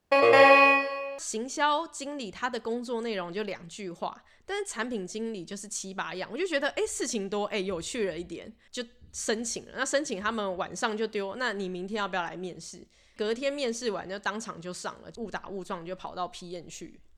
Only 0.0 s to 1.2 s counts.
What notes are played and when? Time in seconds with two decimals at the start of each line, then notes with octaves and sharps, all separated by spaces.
0.12 C#4
0.22 A#2
0.33 C#4